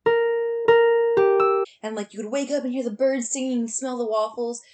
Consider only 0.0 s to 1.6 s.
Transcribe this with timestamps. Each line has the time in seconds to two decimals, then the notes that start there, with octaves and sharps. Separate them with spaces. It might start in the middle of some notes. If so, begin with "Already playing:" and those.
0.06 A#4
0.68 A#4
1.17 G4
1.40 E6